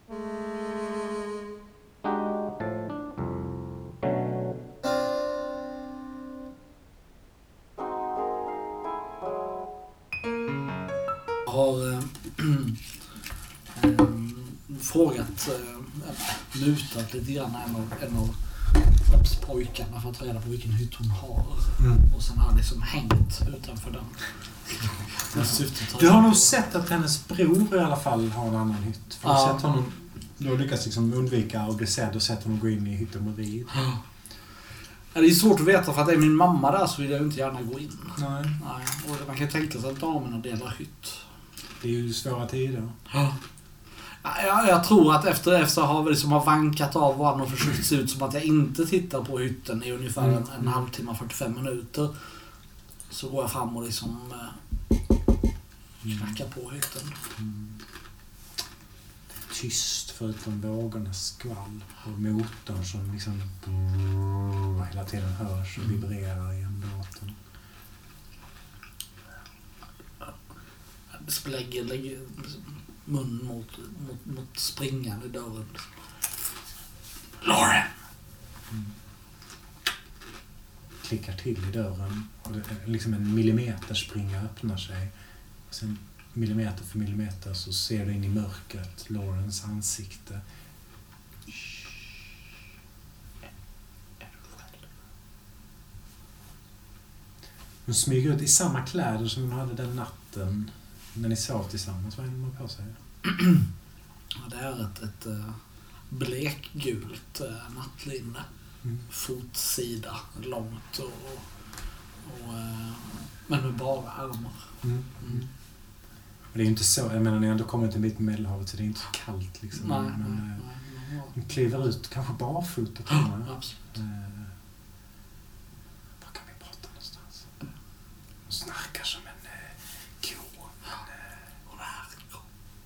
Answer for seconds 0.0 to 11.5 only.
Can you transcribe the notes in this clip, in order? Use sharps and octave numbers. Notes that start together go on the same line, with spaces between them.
G#3 A3
G#3 D4 D#4 F#4 G4
A2 F3 A5
D4
C2 F2
B2 D3 F#3 A3 C#4
C4 D4 F4
G#3 C4 D#4 F#4
G#3 C4 G#4 A#4
D#4 F5
A3 E4 G#5
F#3 G#3
D#7
A#3
C#3
F#2
C#5
E6
A#4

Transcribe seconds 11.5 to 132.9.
har eh, eh, frågat, eh, mutat lite grann en av, en av skeppspojkarna för att ta reda på vilken hytt hon har. Mm. Och sen har jag liksom hängt utanför den. Ta Du har nog sett att hennes bror i alla fall har en annan hytt. För du har Ja. sett honom... Du har lyckats liksom undvika att bli sedd och sett honom gå in i hytten bredvid. Ja, det är svårt att veta för att det är min mamma där så vill jag inte gärna gå in. Nej. Nej, och man kan tänka sig att damerna delar hytt. Det är ju svåra tider. Ja, jag, jag tror att efter efter har vi liksom har vankat av varandra och försökt se ut som att jag inte tittar på hytten i ungefär en, Mm. en halvtimme, 45 minuter. Så går jag fram och liksom eh, knackar på hytten. tyst förutom vågornas skvall och motorn som liksom hela tiden hörs och vibrerar genom båten. Lägger, lägger mun mot, mot, mot springande dörren. Lauren! klickar till i dörren och det är liksom en millimeterspringa öppnar sig. Och sen millimeter för millimeter så ser du in i mörkret Laurens ansikte. Hon smyger ut i samma kläder som hon hade den natten när ni sov tillsammans. Vad hade hon på sig? Ja, det är ett, ett eh, blekgult eh, nattlinne. Mm. Fotsida, långt och... och eh, men med bara ärmar. Mm. Mm. Och Det är ju inte så, jag menar ni har ändå kommit en bit med Medelhavet så det är inte så kallt liksom. Nej, men, nej, nej, nej. hon kliver ut, kanske barfota till och med. Absolut. Eh, var kan vi prata någonstans? Hon snarkar som en eh, ko. Men, eh, Hon är